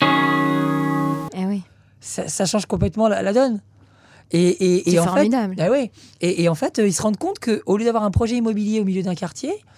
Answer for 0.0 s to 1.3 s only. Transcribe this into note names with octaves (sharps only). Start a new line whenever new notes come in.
D#3 F#3 C#4 G#4